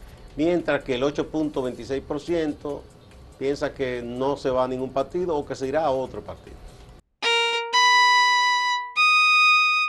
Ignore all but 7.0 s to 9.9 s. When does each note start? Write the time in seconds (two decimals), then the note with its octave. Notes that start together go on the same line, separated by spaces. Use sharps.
7.23 A#4
7.73 B5
8.96 D#6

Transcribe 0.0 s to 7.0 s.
mientras que el 8.26% piensa que no se va a ningún partido o que se irá a otro partido.